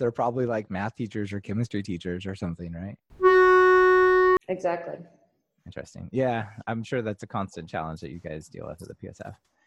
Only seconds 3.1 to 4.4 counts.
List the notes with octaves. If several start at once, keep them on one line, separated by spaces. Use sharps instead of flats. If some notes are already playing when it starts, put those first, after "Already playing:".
F#4